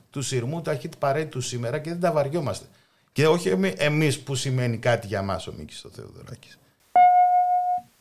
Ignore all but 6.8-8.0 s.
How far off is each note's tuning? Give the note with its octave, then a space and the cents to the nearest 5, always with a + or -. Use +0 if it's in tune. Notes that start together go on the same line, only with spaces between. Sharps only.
F#5 -45